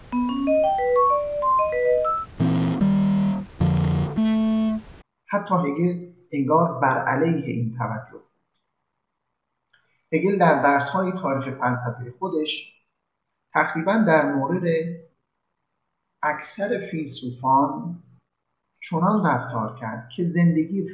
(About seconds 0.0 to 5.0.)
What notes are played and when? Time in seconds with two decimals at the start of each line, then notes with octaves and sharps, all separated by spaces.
0.12 B3
0.29 C#4
0.47 D#5
0.64 G5
0.78 B4
0.96 C#6
1.10 D5
1.42 C6
1.59 D#5
1.72 B4
1.85 D#5
2.05 E6
2.40 A#2 E3 C4
2.80 D#3 G3
3.60 F2 D3 F3
4.17 A3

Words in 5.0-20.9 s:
حتی هگل انگار بر علیه این توجه هگل در درس های تاریخ فلسفه خودش تقریبا در مورد اکثر فیلسوفان چنان رفتار کرد که زندگی